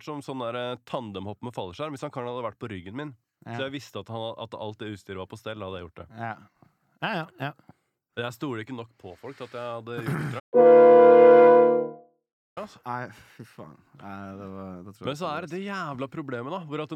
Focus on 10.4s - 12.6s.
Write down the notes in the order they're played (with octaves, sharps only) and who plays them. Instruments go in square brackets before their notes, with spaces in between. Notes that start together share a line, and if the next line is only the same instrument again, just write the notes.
[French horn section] D#3 A#3 F4 B4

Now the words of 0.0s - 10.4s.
som sånn der eh, tandemhopp med fallskjerm Hvis han karen hadde vært på ryggen min, Ja. så jeg visste at, han, at alt det utstyret var på stell, hadde jeg gjort det. Ja. Ja, ja, ja. Jeg stoler ikke nok på folk til at jeg hadde gjort det.